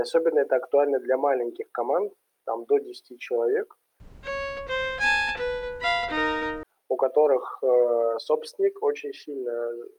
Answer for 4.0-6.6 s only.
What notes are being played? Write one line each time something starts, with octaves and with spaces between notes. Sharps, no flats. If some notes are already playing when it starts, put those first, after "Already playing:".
C#5
C5
G#5 A5
B4
F5 B5
D#4 A#4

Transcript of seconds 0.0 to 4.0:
Особенно это актуально для маленьких команд, там до 10 человек,